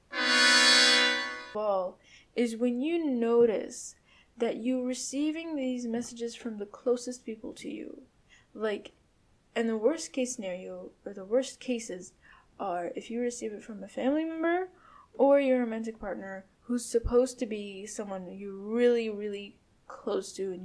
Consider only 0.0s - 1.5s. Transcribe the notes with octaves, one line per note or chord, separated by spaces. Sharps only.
B3 C4 D#4 F4 B4 C#5